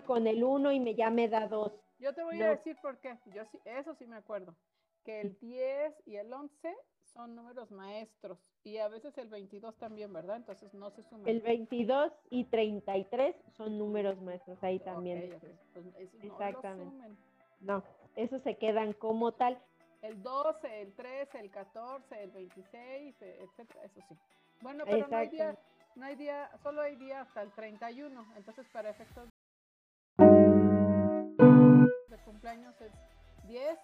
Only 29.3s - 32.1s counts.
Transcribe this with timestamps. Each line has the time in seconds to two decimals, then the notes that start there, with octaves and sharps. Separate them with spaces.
30.19 G2 G#3 D#4 F#4
31.39 C2 D3 B3 B4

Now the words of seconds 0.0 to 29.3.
con el 1 y me, ya me da 2. Yo te voy a decir por qué, yo sí, eso sí me acuerdo, que el 10 y el 11 son números maestros y a veces el 22 también, ¿verdad? Entonces no se suman. El 22 y 33 son números maestros ahí también. Pues Exactamente. No, esos se quedan como tal. El 12, el 13, el 14, el 26, etcétera, eso sí. Bueno, pero no hay, día, no hay día, solo hay día hasta el 31, entonces para efectos